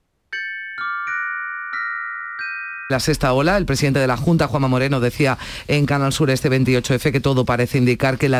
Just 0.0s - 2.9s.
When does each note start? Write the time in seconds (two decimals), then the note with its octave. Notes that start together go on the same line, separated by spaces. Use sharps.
0.33 G6 A6 C#7 F#7
0.78 D6 F6
1.07 F#6 A#6 D7
1.73 E6 F6 A#6 B6
2.39 G6 D#7